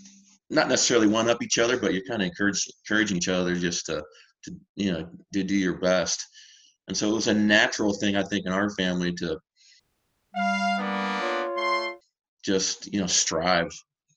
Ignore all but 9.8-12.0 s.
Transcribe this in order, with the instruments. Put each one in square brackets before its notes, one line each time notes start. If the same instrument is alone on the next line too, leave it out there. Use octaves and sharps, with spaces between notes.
[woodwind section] G3 [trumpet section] F5
[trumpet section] A#3 B3 D4
[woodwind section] F4 C#5
[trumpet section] A3 C6